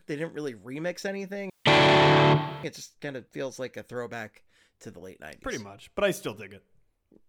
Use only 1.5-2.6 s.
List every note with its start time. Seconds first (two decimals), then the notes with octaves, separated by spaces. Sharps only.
1.67 D3 D4 E4 F#4 G5